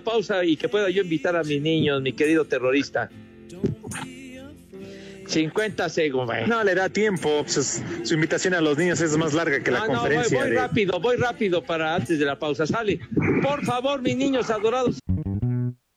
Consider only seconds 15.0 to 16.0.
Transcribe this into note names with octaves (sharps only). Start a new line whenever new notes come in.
F#2
D#3
G2
G#2
B2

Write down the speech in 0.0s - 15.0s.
pausa y que pueda yo invitar a mis niños, mi querido terrorista? 50 segundos. No le da tiempo. pues, es- su invitación a los niños es más larga que la No, no, voy, conferencia. voy de- rápido, voy rápido para antes de la pausa. Sale. Por favor, mis niños adorados